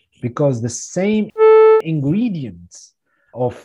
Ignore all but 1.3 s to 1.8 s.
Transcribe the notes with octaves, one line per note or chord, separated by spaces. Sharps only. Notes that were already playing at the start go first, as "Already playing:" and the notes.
A4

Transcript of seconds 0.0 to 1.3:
because the same